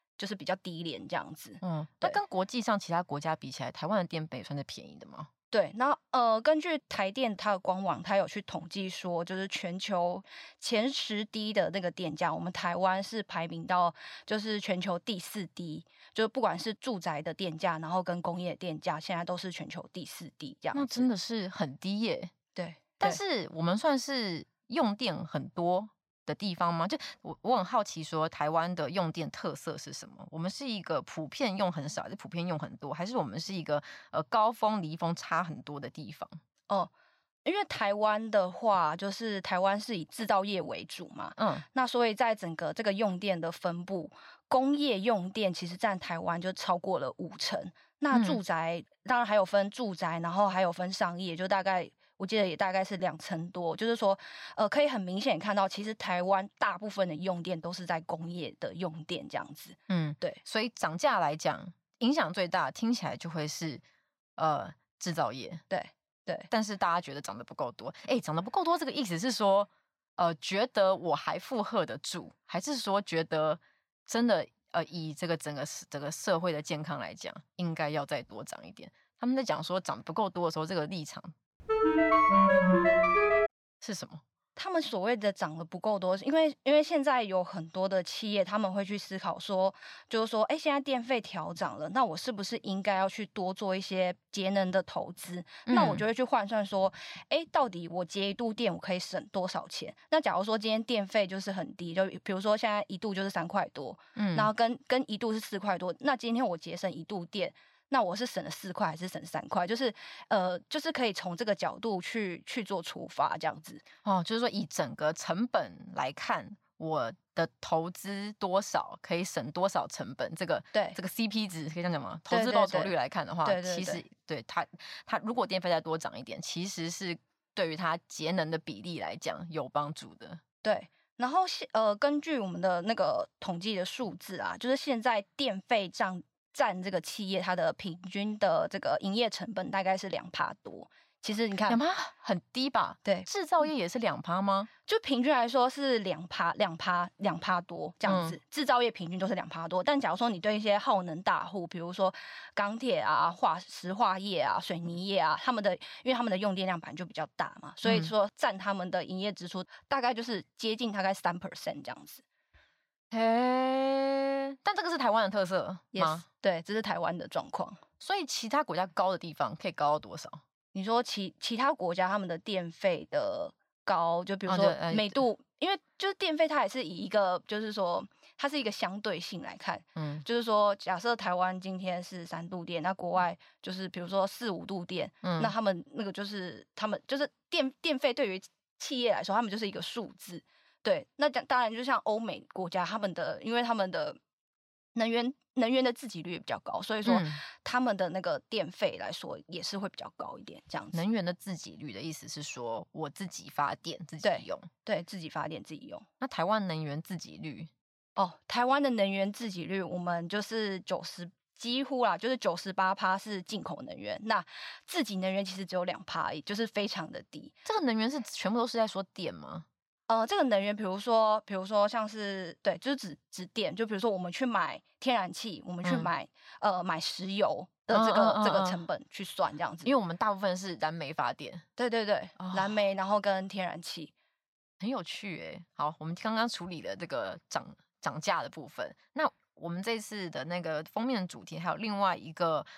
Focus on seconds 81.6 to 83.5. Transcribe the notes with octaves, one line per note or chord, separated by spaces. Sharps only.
A4
D#4
E5
C#6
G3
C#5
F#3
F4
E5
D6
G#4
E5